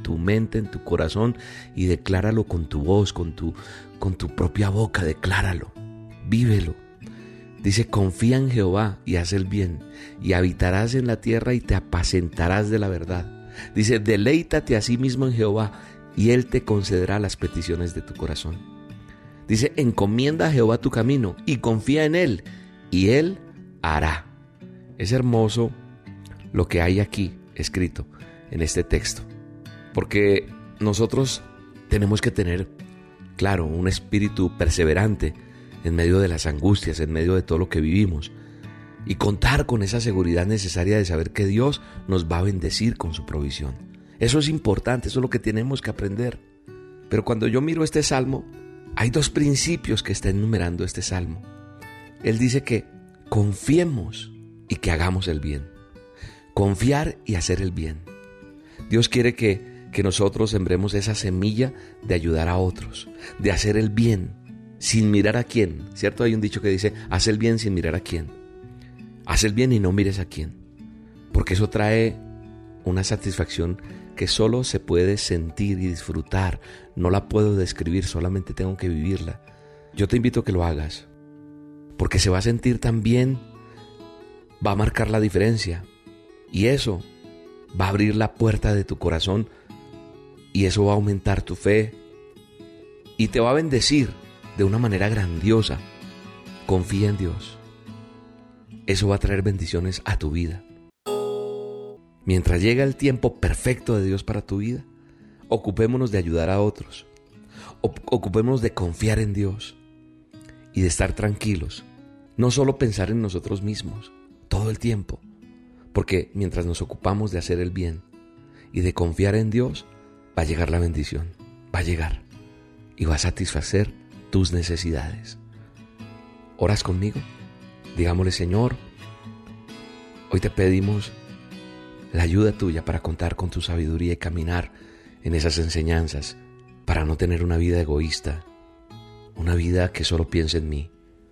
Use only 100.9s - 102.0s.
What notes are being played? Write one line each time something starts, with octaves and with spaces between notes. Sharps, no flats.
B2 G#3 G#4 C#5 A5 A#5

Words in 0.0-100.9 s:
tu mente, en tu corazón y decláralo con tu voz, con tu, con tu propia boca, decláralo, vívelo. Dice, confía en Jehová y haz el bien, y habitarás en la tierra y te apacentarás de la verdad. Dice, deleítate a sí mismo en Jehová y Él te concederá las peticiones de tu corazón. Dice, encomienda a Jehová tu camino y confía en Él, y Él hará. Es hermoso lo que hay aquí escrito en este texto, porque nosotros tenemos que tener, claro, un espíritu perseverante en medio de las angustias, en medio de todo lo que vivimos, y contar con esa seguridad necesaria de saber que Dios nos va a bendecir con su provisión. Eso es importante, eso es lo que tenemos que aprender. Pero cuando yo miro este salmo, hay dos principios que está enumerando este salmo. Él dice que confiemos y que hagamos el bien. Confiar y hacer el bien. Dios quiere que, que nosotros sembremos esa semilla de ayudar a otros, de hacer el bien, sin mirar a quién. ¿Cierto? Hay un dicho que dice, haz el bien sin mirar a quién. Haz el bien y no mires a quién. Porque eso trae una satisfacción que solo se puede sentir y disfrutar. No la puedo describir, solamente tengo que vivirla. Yo te invito a que lo hagas porque se va a sentir también, va a marcar la diferencia. Y eso va a abrir la puerta de tu corazón y eso va a aumentar tu fe y te va a bendecir de una manera grandiosa. Confía en Dios. Eso va a traer bendiciones a tu vida.